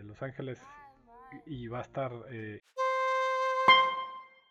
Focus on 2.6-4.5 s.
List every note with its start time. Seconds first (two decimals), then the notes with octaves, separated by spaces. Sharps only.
2.77 C5
3.68 C6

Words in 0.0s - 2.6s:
de Los Ángeles y va a estar eh,